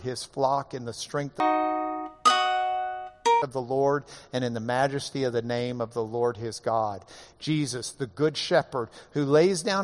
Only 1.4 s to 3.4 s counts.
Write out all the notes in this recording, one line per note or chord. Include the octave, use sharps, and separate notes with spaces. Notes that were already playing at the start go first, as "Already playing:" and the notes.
Already playing: D#4 F#4 D#5
F#4 D#5 F#5 D#6
A#4